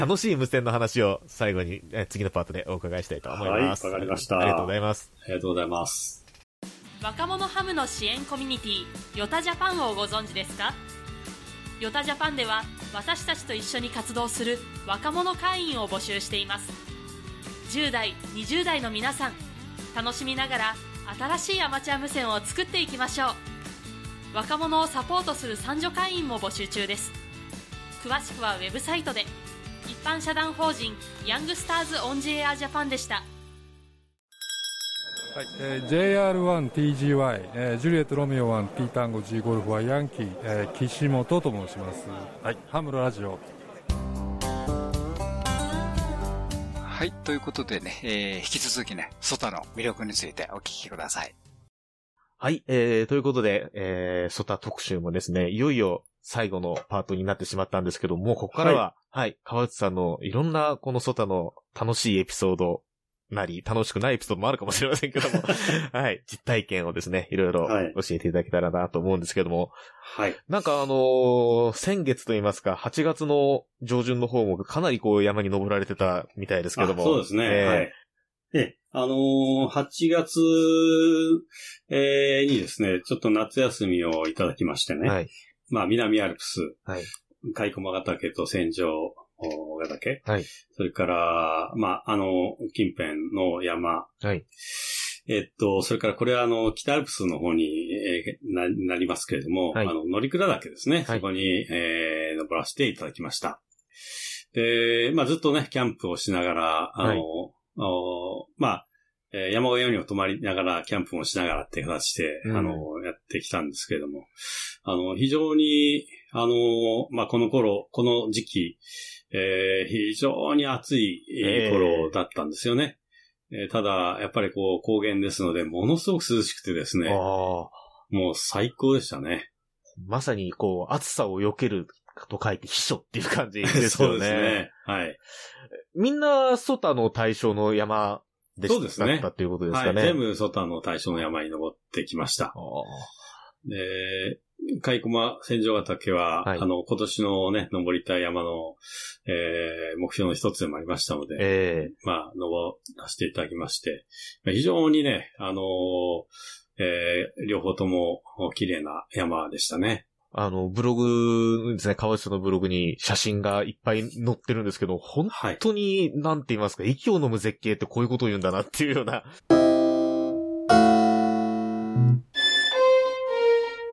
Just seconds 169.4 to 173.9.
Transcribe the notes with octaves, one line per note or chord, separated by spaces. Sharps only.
C3 E4 D#5
A2 F#4 F5 F#5
B2
A6
C5
A#4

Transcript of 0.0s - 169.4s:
楽しい無線の話を最後に、え次のパートでお伺いしたいと思います。はいわかりましたありがとうございます。ありがとうございます。若者ハムの支援コミュニティヨタジャパンをご存知ですか？ヨタジャパンでは私たちと一緒に活動する若者会員を募集しています 10代20代の皆さん。楽しみながら新しいアマチュア無線を作っていきましょう。若者をサポートする三女会員も募集中です。詳しくはウェブサイトで。一般社団法人ヤングスターズオンジエアジャパンでした。は いえー JR1TGY、えージュリエット・ロミオ1 T タンゴ G ゴルフはヤンキー、えー岸本と申します、はい、ハムロラジオはい。ということでね、えー引き続きね、ソタの魅力についてお聞きください。はい、えー、ということで、えー、ソタ特集もですね、いよいよ最後のパートになってしまったんですけども、ここからは、はい、川内さんのいろんなこのソタの楽しいエピソードなり、楽しくないエピソードもあるかもしれませんけども、はい、実体験をですね、いろいろ教えていただけたらなと思うんですけども、はい。なんかあのー先月と言いますか、8月の上旬の方もかなりこう山に登られてたみたいですけども。あそうですね。えーはい。で、あのー8月、えーにですね、ちょっと夏休みをいただきましてね。はい。まあ、南アルプス、はい。海駒ヶ岳と戦場ヶ岳、はい。それから、まあ、あの、近辺の山、はい。えっと、それからこれはあの、北アルプスの方に、えーななりますけれども、はいあの、乗鞍岳ですね。はいそこに、えー登らせていただきました。で、まあずっとね、キャンプをしながら、あの、はいおまあ、えー山小屋にも泊まりながら、キャンプもしながらっていう形で、うんあの、やってきたんですけれども、あの、非常に、あの、まあ、この頃、この時期、えー非常に暑いえー頃だったんですよね。えーただ、やっぱりこう、高原ですので、ものすごく涼しくてですね、もう最高でしたね。まさにこう、暑さを避けると書いて秘書っていう感じですよね。そうですね。はい。みんな、ソタの対象の山でそうですね。だったっていうことですかね。はい、全部外の対象の山に登ってきました。で、海駒戦場ヶ岳は、はいあの、今年のね、登りたい山の、えー目標の一つでもありましたので、えまあ、登らせていただきまして、非常にね、あのーえー両方とも綺麗な山でしたね。あの、ブログですね、川内さんのブログに写真がいっぱい載ってるんですけど、本当に、なんて言いますか、息を飲む絶景ってこういうことを言うんだなっていうような